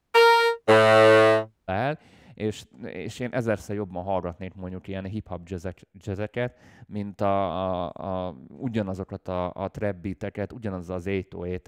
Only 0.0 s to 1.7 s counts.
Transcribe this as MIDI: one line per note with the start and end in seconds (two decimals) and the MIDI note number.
0.15 0.49 70
0.68 1.38 45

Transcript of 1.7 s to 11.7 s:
áll, és, és én ezerszer jobban hallgatnék mondjuk ilyen hip-hop jazzek, jazzeket, mint a, a, a, ugyanazokat a, a trap beateket, ugyanazzal az 808